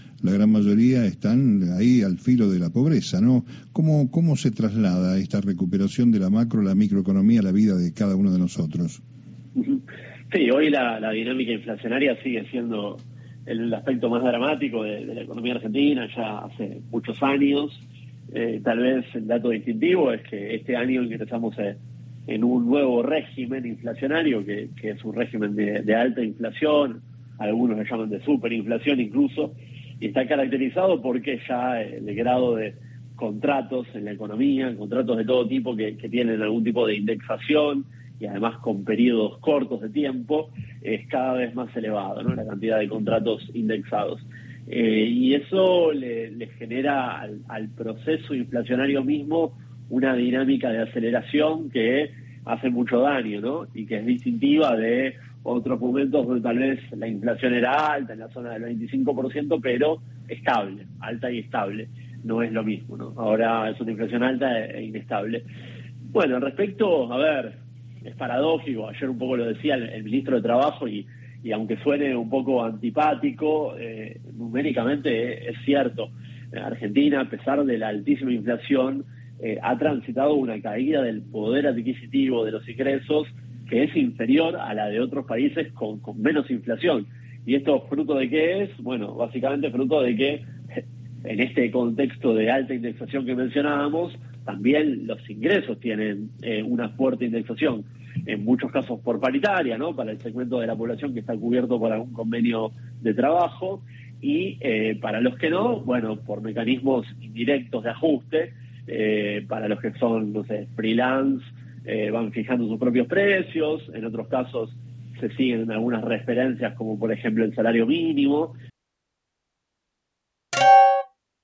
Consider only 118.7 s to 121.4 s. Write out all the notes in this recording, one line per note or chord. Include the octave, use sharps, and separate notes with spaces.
C#5 F5 G5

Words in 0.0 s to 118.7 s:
la gran mayoría están ahí al filo de la pobreza, ¿no? ¿Cómo, cómo se traslada esta recuperación de la macro, la microeconomía la vida de cada uno de nosotros? Sí, hoy la, dinámica inflacionaria sigue siendo el, aspecto más dramático de, la economía argentina ya hace muchos años. Eh, tal vez el dato distintivo es que este año ingresamos en un nuevo régimen inflacionario, que, es un régimen de, alta inflación, algunos lo llaman de superinflación incluso, y está caracterizado porque ya el grado de contratos en la economía, contratos de todo tipo que, tienen algún tipo de indexación y además con periodos cortos de tiempo, es cada vez más elevado, ¿no? La cantidad de contratos indexados. Eh, y eso le, genera al, proceso inflacionario mismo una dinámica de aceleración que hace mucho daño, ¿no? Y que es distintiva de otros momentos donde tal vez la inflación era alta, en la zona del 25%, pero estable, alta y estable. No es lo mismo, ¿no? Ahora es una inflación alta e inestable. Bueno, respecto, a ver, es paradójico, ayer un poco lo decía el, ministro de Trabajo y, y, aunque suene un poco antipático, eh, numéricamente es, cierto. Argentina, a pesar de la altísima inflación, eh, ha transitado una caída del poder adquisitivo de los ingresos que es inferior a la de otros países con, con menos inflación. ¿Y esto fruto de qué es? Bueno, básicamente fruto de que en este contexto de alta indexación que mencionábamos, también los ingresos tienen eh, una fuerte indexación, en muchos casos por paritaria, ¿no? Para el segmento de la población que está cubierto por algún convenio de trabajo y eh, para los que no, bueno, por mecanismos indirectos de ajuste, eh, para los que son, no sé, freelance, van fijando sus propios precios, en otros casos se siguen algunas referencias como por ejemplo el salario mínimo